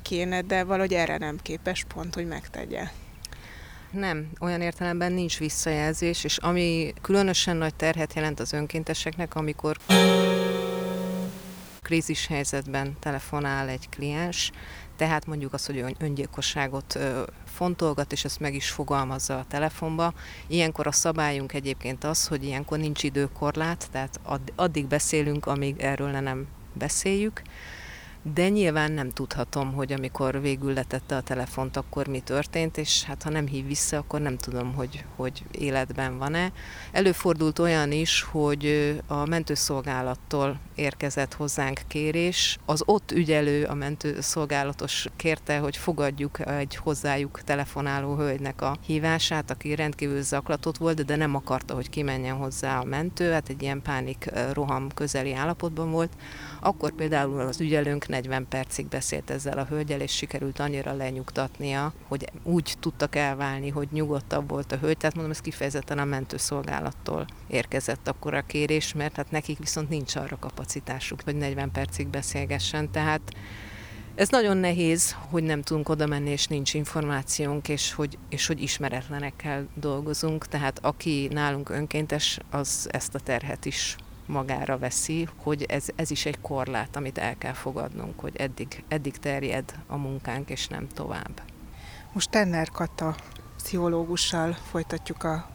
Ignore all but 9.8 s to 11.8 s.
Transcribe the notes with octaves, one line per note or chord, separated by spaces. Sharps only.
C3 F#3 A#4 G5 G#5